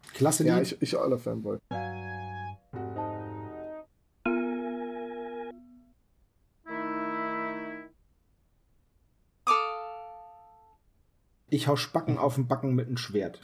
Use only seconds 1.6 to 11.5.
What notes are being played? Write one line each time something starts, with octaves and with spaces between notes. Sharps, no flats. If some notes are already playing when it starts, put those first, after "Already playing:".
G2 F#3 B4 D5 F5 G#5
F1 G#2 F#4
D#4 C5 A5
B3 F4 A#4 G#5
D#3 A3 D#4 E4
A4 F5 D6 D#6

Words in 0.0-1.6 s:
Klasse Ja, ich, ich aller Fanboy.